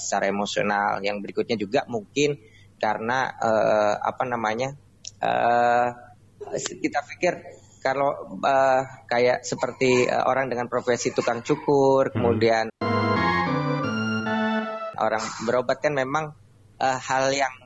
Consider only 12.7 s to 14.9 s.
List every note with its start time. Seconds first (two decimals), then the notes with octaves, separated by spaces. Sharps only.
12.81 G#2 A#3 B3 E4 F5 C6
13.16 F2 G#5 A#5 C6 C#6
13.46 D3 C4 B4 D6
13.83 A2 F6
14.26 A3 E5 F#5 A5
14.61 E5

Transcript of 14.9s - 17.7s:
orang berobat kan memang uh, hal yang